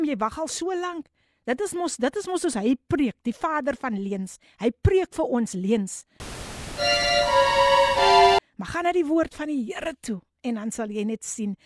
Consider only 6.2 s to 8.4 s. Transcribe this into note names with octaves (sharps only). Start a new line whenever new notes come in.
D5 F5 F6 B6
C#5 A#5 B5
G4 F5 A5 B5